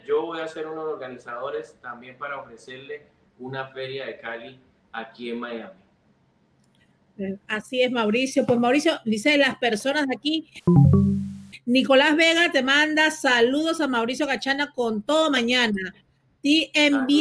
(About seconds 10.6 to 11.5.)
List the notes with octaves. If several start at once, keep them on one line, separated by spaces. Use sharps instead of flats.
F3
C#3
F#2
G3